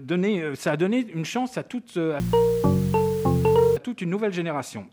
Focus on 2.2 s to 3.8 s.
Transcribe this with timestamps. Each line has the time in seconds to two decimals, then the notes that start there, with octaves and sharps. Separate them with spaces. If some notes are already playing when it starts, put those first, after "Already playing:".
Already playing: A#1 A#2 F3
2.33 A#4
2.64 G1 F#2 C#3 F#3
2.94 A4
3.25 E2 C3 F3
3.45 A4
3.56 A#4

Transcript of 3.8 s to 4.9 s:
une nouvelle génération.